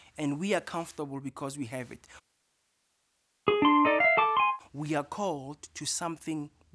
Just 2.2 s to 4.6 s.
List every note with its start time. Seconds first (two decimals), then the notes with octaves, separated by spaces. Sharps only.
3.48 G#4
3.62 D4 C6
3.85 D#4 A4 D5
4.00 E5 F5
4.17 A4 A5 D6
4.37 G#5 C6